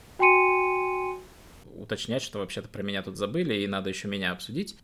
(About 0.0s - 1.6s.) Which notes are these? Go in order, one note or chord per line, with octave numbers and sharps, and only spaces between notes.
F#4 G5 G#5 C6 C#7 D#7